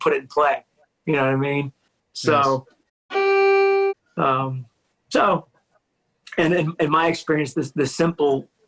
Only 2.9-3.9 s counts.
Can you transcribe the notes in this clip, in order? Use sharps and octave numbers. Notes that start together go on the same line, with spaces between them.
G4